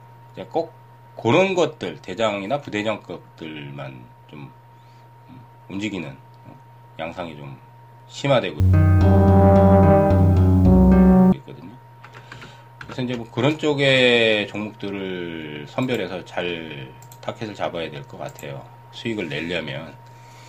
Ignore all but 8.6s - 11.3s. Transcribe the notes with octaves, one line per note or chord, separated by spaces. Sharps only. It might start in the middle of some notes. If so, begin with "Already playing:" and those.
Already playing: F#2
D#3
F#2 G3
F#2
F#2
D#3
F#2
F#2
C2 F#3
G3